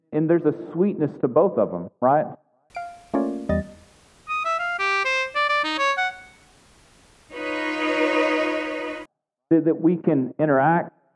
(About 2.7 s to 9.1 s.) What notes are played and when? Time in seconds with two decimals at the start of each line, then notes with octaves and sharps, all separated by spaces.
2.75 F5 D7
3.14 A3 A#3 C#4 F4 C#5 D5
3.49 E2 G3 D#5 A6
4.29 D#6
4.45 E5
4.59 F5
4.79 G4
5.05 C5
5.35 D5
5.49 D5
5.64 D#4
5.78 C#5
5.97 F#5
7.31 D#4 F4 B4 C#5 D#5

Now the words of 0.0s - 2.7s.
and there's a sweetness to both of them, right?